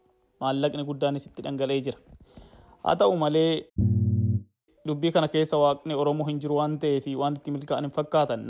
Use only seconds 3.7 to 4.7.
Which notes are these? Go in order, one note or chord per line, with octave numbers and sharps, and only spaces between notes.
G2 A#2